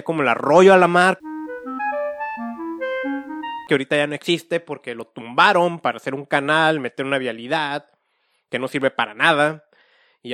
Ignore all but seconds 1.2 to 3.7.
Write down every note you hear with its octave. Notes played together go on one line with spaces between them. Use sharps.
D#4
B4
C4
G#5
D5
A5
A#3
E4
C5
C#4
D#4
A#5